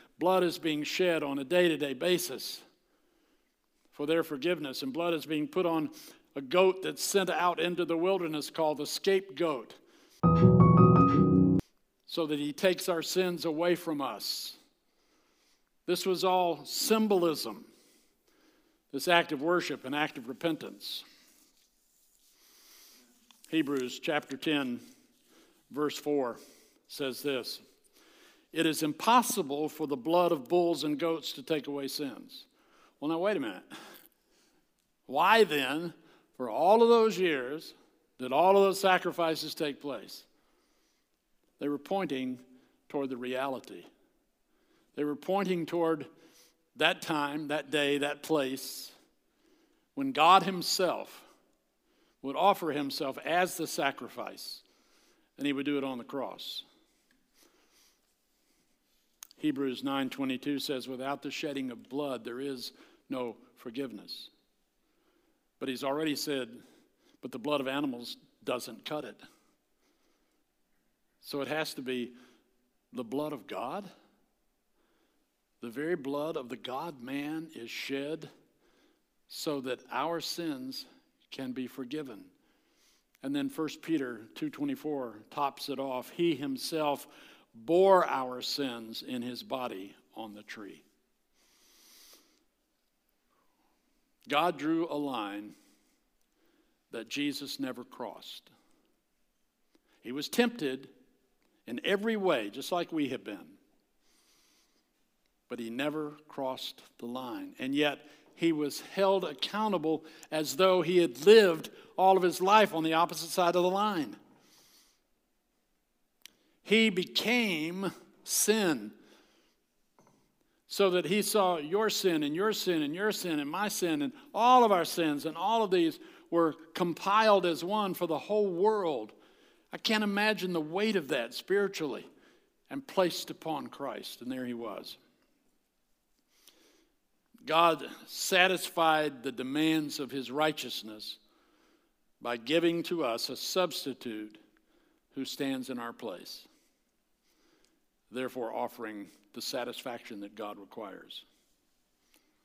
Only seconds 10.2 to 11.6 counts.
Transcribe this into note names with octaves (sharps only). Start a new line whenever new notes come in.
E2 D#6
B2 F#3
E2 C#6
B2 F#3 D#6
F#2 D#6
D#3 F#3
F#2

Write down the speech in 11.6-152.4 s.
so that he takes our sins away from us. This was all symbolism, this act of worship, and act of repentance. Hebrews chapter 10, verse 4 says this It is impossible for the blood of bulls and goats to take away sins. Well, now, wait a minute. Why then, for all of those years, did all of those sacrifices take place? They were pointing toward the reality. They were pointing toward that time, that day, that place when God Himself would offer Himself as the sacrifice, and He would do it on the cross. Hebrews 9:22 says without the shedding of blood there is no forgiveness. But he's already said but the blood of animals doesn't cut it. So it has to be the blood of God. The very blood of the God man is shed so that our sins can be forgiven. And then 1 Peter 2:24 tops it off. He himself bore our sins in his body on the tree. God drew a line that Jesus never crossed. He was tempted in every way, just like we have been. But he never crossed the line. And yet, he was held accountable as though he had lived all of his life on the opposite side of the line. He became sin so that he saw your sin and your sin and your sin and my sin and all of our sins and all of these were compiled as one for the whole world. I can't imagine the weight of that spiritually and placed upon Christ. And there he was. God satisfied the demands of his righteousness by giving to us a substitute who stands in our place, therefore, offering the satisfaction that God requires.